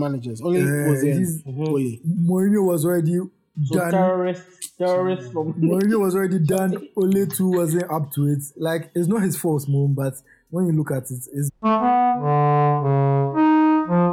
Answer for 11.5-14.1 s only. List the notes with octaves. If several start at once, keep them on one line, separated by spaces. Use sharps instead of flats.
A3
B3
D3
C#3
D#4
F3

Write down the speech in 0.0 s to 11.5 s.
managers? Only Uh, Jose he's- and Ole. Mourinho was already So done. terrorists, terrorists from Mourinho was already done. Ole too wasn't up to it. Like it's not his fault, Moon, but when you look at it, it's